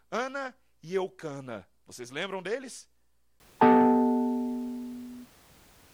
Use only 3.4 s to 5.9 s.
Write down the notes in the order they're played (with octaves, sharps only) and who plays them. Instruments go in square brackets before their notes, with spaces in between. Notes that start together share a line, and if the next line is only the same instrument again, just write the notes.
[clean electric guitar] B3 G4 A4 D#5 F#5 A5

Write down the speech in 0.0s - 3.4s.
Ana e Eucana. Vocês lembram deles?